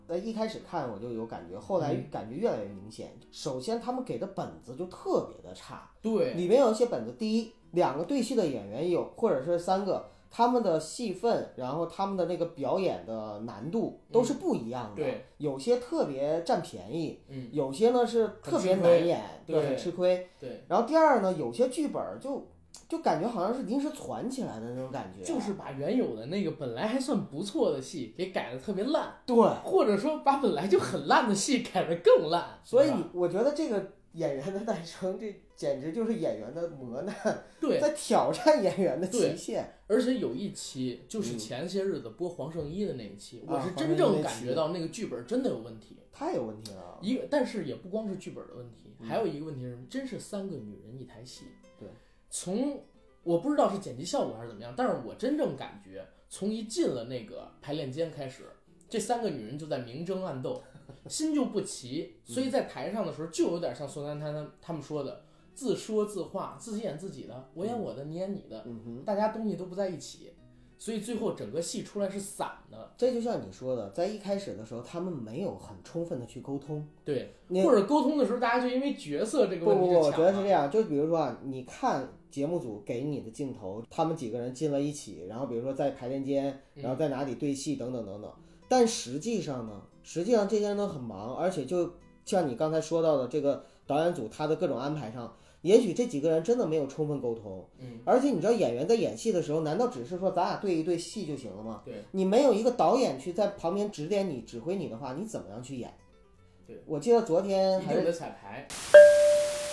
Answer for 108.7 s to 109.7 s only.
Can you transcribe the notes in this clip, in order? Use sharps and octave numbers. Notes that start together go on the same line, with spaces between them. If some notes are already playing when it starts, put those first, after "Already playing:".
D5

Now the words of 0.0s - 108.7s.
呃一开始看我就有感觉，后来嗯感觉越来越明显。首先他们给的本子就特别的差，对，里面有一些本子，第一两个对戏的演员有，或者是三个，他们的戏份，然后他们的那个表演的难度都是不一样的。对，有些特别占便宜，嗯，有些呢是特别难演，对很吃亏。对，然后第二呢，有些剧本就就感觉好像是临时攒起来的那种感觉，就是把原有的那个本来还算不错的戏给改的特别烂，对。或者说把本来就很烂的戏改的更烂。所以我觉得这个演员的诞生，这简直就是演员的磨难，对，在挑战演员的极限。而且有一期就是前些日子播黄圣依的那一期，我是真正感觉到那个剧本真的有问题。太有问题了。一个，但是也不光是剧本的问题，还有一个问题是什么？真是三个女人一台戏。对，从我不知道是剪辑效果还是怎么样，但是我真正感觉，从一进了那个排练间开始，这三个女人就在明争暗斗，心就不齐，所以在台上的时候就有点像宋丹丹他们说的，自说自话，自己演自己的，我演我的，你演你的，嗯哼，大家东西都不在一起，所以最后整个戏出来是散的。这就像你说的，在一开始的时候，他们没有很充分的去沟通。对，或者沟通的时候，大家就因为角色这个不不不，我觉得是这样，就比如说啊，你看节目组给你的镜头，他们几个人进了一起，然后比如说在排练间，嗯然后在哪里对戏等等等等。但实际上呢，实际上这些人都很忙，而且就像你刚才说到的这个导演组他的各种安排上，也许这几个人真的没有充分沟通。嗯，而且你知道演员在演戏的时候，难道只是说咱俩对一对戏就行了吗？对，你没有一个导演去在旁边指点你、指挥你的话，你怎么样去演？对，我记得昨天还是彩排。